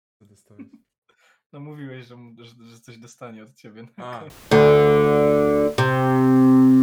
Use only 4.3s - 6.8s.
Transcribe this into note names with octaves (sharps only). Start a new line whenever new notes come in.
D2 D3
C3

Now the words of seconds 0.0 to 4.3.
to dostałeś. No mówiłeś, że, że, że coś dostanie od ciebie na A.